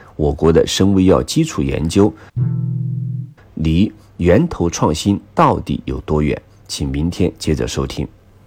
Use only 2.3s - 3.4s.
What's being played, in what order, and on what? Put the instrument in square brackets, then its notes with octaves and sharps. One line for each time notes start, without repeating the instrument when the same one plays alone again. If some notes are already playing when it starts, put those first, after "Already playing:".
[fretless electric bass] B2 D3 E3